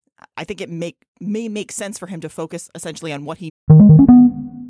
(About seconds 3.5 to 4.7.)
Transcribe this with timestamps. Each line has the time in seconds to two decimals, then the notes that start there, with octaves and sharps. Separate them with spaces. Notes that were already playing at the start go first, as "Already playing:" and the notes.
3.70 D#3
3.79 G#3
3.89 D#3
3.99 C#4
4.09 B3